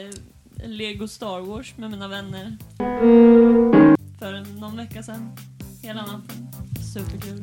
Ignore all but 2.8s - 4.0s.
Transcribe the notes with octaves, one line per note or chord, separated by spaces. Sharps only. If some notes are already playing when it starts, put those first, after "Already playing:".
Already playing: G#3 B3
A#3
D#3 G#3 C#4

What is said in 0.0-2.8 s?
Lego Star Wars med mina vänner